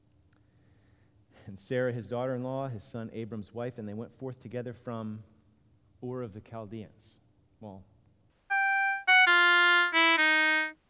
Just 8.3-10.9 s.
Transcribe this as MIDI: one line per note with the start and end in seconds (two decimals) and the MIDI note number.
8.51 8.96 79
9.08 9.26 78
9.27 9.86 65
9.94 10.17 64
10.18 10.65 63